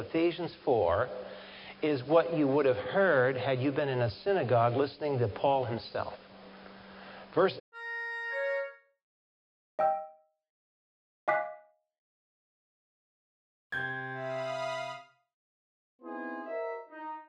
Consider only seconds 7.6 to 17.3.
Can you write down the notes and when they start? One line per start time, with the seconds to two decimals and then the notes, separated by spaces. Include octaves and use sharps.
7.74 A#4
8.31 C#5
9.79 D#5 G5 E6
11.28 D#5 F5 G#5 D6 F#6 B6
13.72 C3 G6 G#6
14.14 E5 F5 B5 D#6
16.02 B3 C4 D#4 E4 G#4 C5
16.45 F#4 A#4 C5 D#5 E5
16.90 D#4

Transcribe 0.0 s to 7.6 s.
Ephesians 4 is what you would have heard had you been in a synagogue listening to Paul himself. Verse